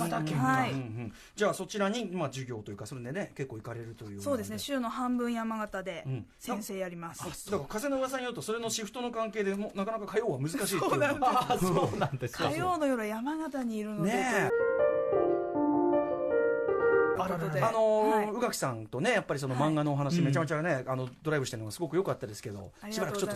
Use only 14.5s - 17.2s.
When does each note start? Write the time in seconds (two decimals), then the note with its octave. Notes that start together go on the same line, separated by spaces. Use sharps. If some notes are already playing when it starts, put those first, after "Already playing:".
Already playing: A#4
14.60 C5
14.79 D5
15.12 G4
15.16 F4
15.55 D4
15.73 F4
15.93 D5
16.11 C5
16.30 A#4
16.68 G4
16.80 A#4
16.92 G4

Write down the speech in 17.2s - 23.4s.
ということで。あのーはい。宇垣さんとねやっぱりその漫画のお話、めちゃめちゃねあのドライブしてるのがすごく良かったですけどありしばらくちょっがとうございます。